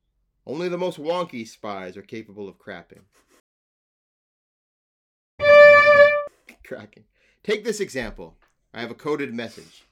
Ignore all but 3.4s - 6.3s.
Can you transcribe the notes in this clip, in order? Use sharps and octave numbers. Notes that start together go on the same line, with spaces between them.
D5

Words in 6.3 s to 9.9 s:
Cracking. Take this example. I have a coded message.